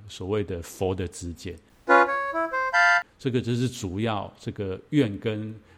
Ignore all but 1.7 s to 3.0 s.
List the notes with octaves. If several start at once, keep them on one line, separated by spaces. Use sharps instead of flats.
C#4 F4 B4
C#5
E4
C5
F5 A5 B5 G6